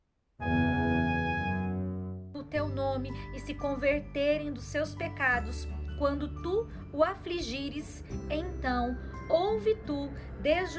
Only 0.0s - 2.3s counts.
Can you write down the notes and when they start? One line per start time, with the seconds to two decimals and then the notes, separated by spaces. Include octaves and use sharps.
0.42 F#1 E2 G#5
1.32 F#2